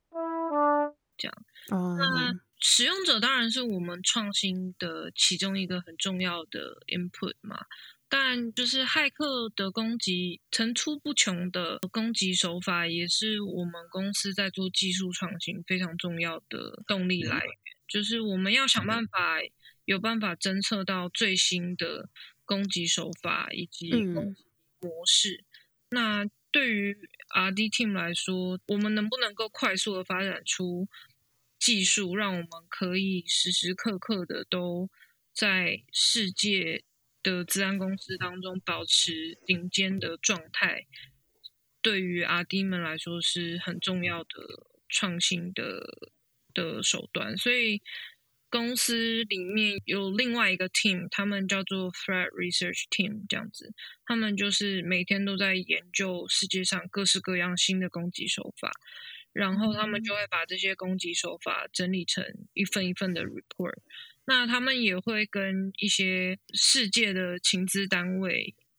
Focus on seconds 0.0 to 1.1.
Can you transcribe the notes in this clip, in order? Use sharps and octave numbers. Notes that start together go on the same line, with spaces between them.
E4
D4